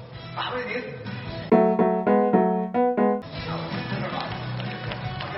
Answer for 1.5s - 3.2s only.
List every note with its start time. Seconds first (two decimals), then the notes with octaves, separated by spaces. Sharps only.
1.52 F#3 A3
1.79 F#3 A3
2.07 G#3 B3
2.33 F#3 A3
2.74 B3
2.97 G#3 B3